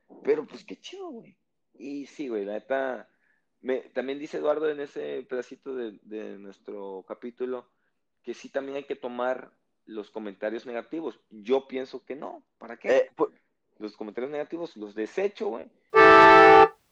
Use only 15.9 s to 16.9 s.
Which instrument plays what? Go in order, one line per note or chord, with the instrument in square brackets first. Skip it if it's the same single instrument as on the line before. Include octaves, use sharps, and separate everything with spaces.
[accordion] E3 G4 A4